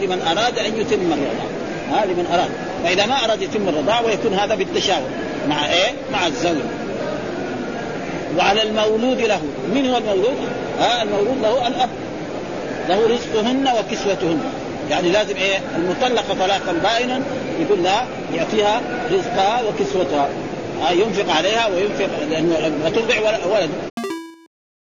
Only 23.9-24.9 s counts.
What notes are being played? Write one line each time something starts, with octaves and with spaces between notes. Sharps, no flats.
A#3
G4
E4